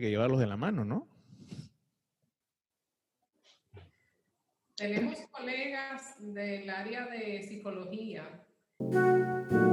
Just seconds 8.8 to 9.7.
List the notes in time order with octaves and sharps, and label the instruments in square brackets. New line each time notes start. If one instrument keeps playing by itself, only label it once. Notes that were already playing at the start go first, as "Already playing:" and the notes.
Already playing: [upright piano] C3 F#3 A3 C4 D#4
[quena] F#4
[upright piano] A#2 F#3 A3 D#4 [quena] F#4